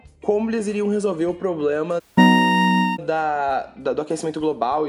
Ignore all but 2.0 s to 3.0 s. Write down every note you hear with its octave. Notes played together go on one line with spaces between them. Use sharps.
F#3 B3 D#4 A#5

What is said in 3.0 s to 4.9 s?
da, da do aquecimento global